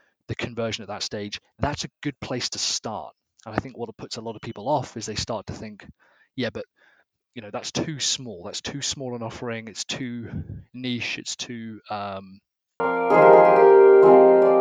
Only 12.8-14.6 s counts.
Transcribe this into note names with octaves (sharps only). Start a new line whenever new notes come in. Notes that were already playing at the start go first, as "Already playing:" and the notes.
Already playing: F3 C4 F4 A#4 D5 F5
F3 G#3 D#4 G#4 C5
G4 A#4
F4 G#4
G4
G4 A#4
F3 G#3 C4 F4
D5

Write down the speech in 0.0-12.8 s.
the conversion at that stage, that's a good place to start. And I think what puts a lot of people off is they start to think, yeah, but you know that's too small. That's too small an offering. It's too niche. It's too um,